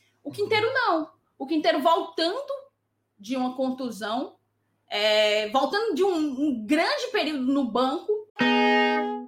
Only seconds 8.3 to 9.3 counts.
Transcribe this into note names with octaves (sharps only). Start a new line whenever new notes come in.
B3 D#4 G#4